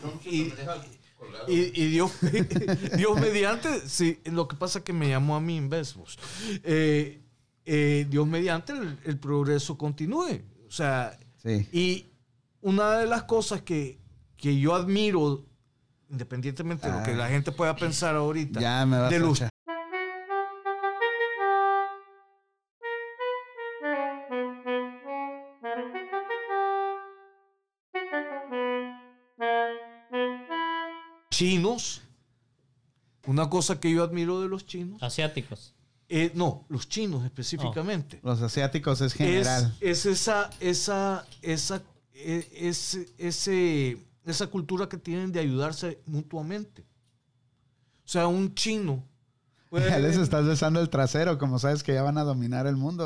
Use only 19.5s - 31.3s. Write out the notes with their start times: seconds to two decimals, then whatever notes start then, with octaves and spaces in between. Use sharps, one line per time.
19.68 E4
19.92 F#4
20.29 G4
20.65 G4
20.83 G4
21.01 A#4
21.20 A#4
21.38 G4
22.84 A#4
23.20 B4
23.57 A#4
23.83 D4
23.93 C#4
24.30 B3
24.66 B3
25.03 C#4
25.64 A#3
25.76 B3
25.94 F#4
26.12 G4
26.30 A#4
26.49 G4
27.95 F#4
28.12 D4
28.31 C#4
28.50 B3
29.40 A#3
30.13 B3
30.49 E4